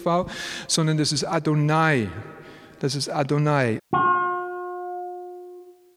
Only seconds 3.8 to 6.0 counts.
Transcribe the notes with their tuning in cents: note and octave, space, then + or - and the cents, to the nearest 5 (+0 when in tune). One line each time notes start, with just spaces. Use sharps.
F4 +45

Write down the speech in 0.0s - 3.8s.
Fall, sondern das ist Adonai. Das ist Adonai.